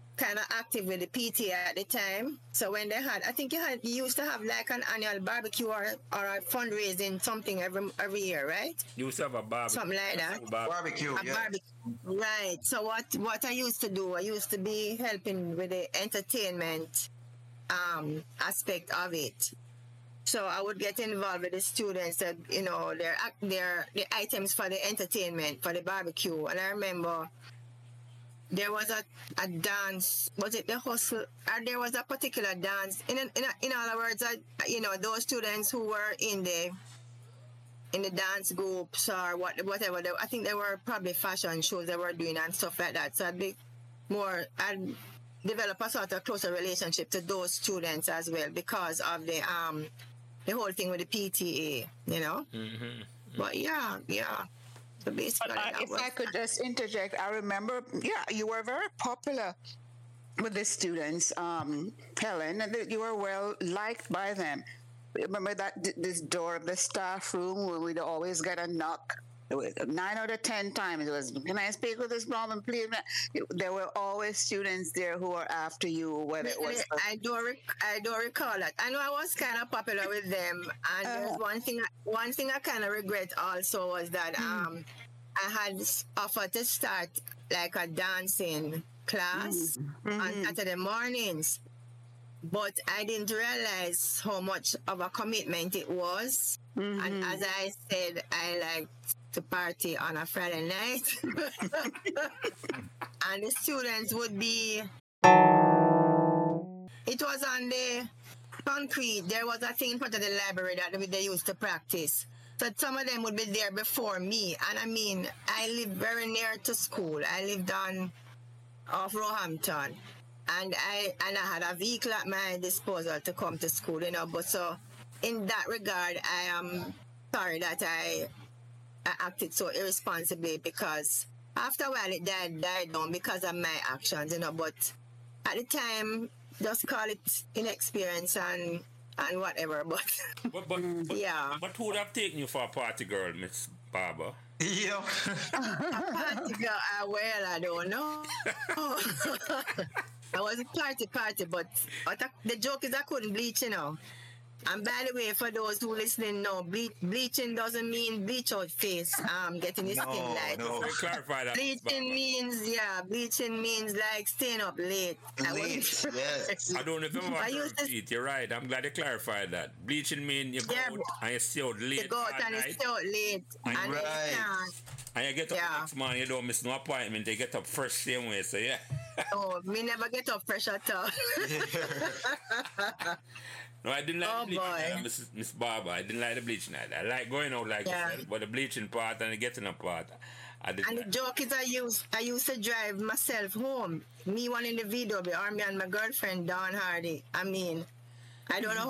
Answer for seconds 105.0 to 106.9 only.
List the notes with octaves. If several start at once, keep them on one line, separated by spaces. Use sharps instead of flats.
D#3 E3 F#3 A5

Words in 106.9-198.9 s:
it was on the concrete. There was a thing in front of the library that they used to practice. So some of them would be there before me. And I mean, I live very near to school. I lived on off Roehampton. And I and I had a vehicle at my disposal to come to school, you know. But so in that regard, I am sorry that I I acted so irresponsibly because after a while it died died down because of my actions, you know. But at the time, just call it inexperience and and whatever. But But, but, but, Yeah. but who would have taken you for a party girl, Miss Barber? Yeah. party girl, uh, well, I don't know. I was a party party, but, but I- the joke is I couldn't bleach, you know. And by the way, for those who listening now, ble- bleaching doesn't mean bleach out face, um, getting your No, skin light. no. So clarify that. Bleaching means, yeah, bleaching means like staying up late. I Late, wasn't- yes. I don't know if I'm I about used to to- You're right. I'm glad you clarified that. Bleaching means you go Yeah, out but- and you stay out late You go out all and you stay out late. And- And then you Right. can't. and you get up Yeah. the next morning, you don't miss no appointment. They get up fresh same way. So yeah. Oh, me never get up fresh at all. No, I didn't like Oh, the bleaching boy. night, Miss, Miss Barber. I didn't like the bleaching night. I like going out like Yeah. said, but the bleaching part and the getting up part, I didn't And the like. joke is I used I used to drive myself home. Me one in the VW, or me and my girlfriend Dawn Hardy. I mean, I don't know mm-hmm.